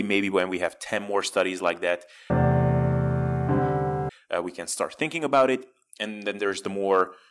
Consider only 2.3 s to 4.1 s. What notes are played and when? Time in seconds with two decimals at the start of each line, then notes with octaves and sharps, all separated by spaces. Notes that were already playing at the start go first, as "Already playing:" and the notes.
Already playing: E2 C3 A3 D4
3.49 D3 G3 C4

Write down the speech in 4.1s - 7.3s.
uh, we can start thinking about it. And then there's the more